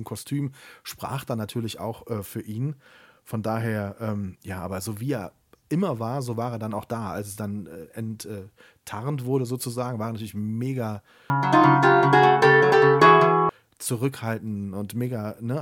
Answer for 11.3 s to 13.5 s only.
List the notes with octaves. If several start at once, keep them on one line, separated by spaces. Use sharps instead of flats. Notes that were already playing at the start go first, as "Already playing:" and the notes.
Already playing: C#3
F#3
D#4 F4
C#3
F#3 F4 G4
C#3
F#4 G#4
A3
C#3 G4 A4
F#3
G4 A4
C#3
E3 F#4 G#4
E3